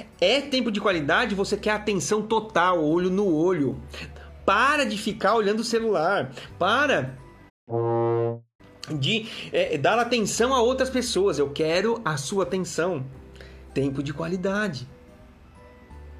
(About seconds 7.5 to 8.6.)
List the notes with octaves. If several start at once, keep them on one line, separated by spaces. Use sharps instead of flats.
A#2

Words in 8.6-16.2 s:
de é, dar atenção a outras pessoas. Eu quero a sua atenção. Tempo de qualidade.